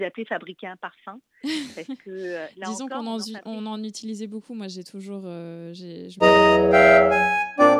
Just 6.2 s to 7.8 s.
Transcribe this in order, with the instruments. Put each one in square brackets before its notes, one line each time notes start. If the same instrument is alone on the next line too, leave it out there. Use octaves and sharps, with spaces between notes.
[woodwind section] E2 F#3 [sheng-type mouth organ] D#5 A#5
[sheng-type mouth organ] E5 F5 G5
G#5
[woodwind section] A#2 C4 D4 [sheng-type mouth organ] D5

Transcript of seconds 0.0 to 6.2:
appelez fabriquer un parfum. Euh, Disons qu'on en, on en, utilisait beaucoup. Moi, j'ai toujours, euh, je